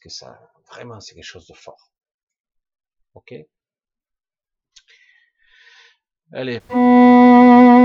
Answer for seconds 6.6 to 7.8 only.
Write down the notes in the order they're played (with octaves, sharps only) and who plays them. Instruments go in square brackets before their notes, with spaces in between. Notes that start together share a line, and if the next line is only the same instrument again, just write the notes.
[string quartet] B3